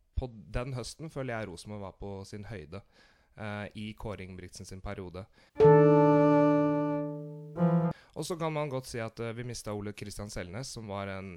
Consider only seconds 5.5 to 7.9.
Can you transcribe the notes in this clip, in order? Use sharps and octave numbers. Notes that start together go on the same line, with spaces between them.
D#3 D4 A4
E3 F3